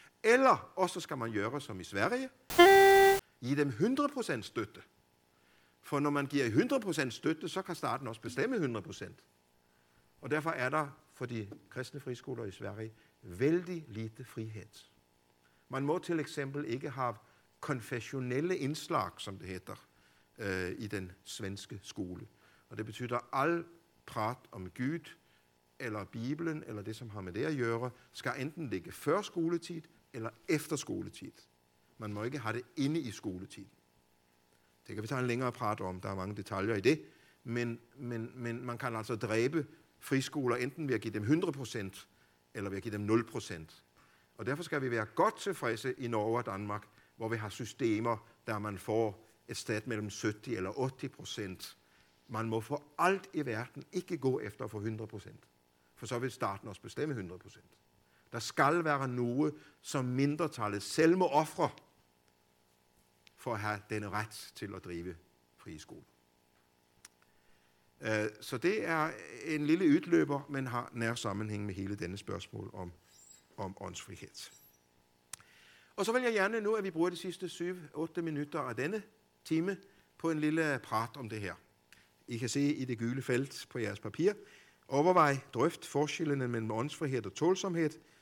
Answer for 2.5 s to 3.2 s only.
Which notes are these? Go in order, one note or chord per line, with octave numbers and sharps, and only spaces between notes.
F4
G4